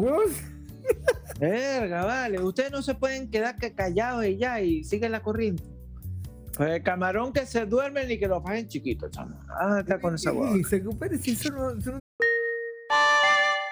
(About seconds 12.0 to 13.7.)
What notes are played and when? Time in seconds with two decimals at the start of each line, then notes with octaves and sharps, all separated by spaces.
12.20 A#4 A#6
12.90 D5 A5 C6
13.23 G5 C7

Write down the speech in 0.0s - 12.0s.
weón? Verga, vale. Ustedes no se pueden quedar que callados y ya y siguen la corriente. Pues el camarón que se duerme ni que lo fajen chiquito, chamo. Ah, está con esa hueá. Y se recupere, si eso no, eso no